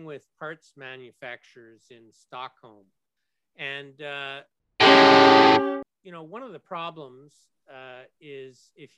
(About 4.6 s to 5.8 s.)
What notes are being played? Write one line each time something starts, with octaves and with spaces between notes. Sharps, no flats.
A2 G#3 C#4 G4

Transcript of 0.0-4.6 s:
with parts manufacturers in stockholm and uh,